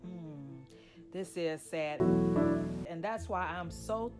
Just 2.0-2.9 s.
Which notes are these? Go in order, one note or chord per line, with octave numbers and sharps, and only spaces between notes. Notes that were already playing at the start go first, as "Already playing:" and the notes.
Already playing: E2 B2 F#3 A3 E4 F#4
D4 E4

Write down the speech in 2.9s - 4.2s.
And that's why I'm so